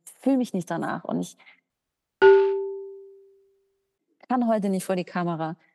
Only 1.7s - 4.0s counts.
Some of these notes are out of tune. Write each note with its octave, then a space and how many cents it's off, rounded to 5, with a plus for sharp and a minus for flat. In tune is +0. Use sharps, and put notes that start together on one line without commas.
G4 +0 A5 +0